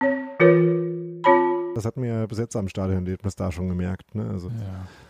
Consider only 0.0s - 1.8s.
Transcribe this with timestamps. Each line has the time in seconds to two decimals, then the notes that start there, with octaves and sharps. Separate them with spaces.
0.01 C4 C#5
0.40 E3 F4 A#4 B4 C#5
1.24 C4 F4 C#5 A5 B5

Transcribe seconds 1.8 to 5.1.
Das hatten wir ja bis jetzt am Stadionerlebnis da schon gemerkt. Ne? Also, ja.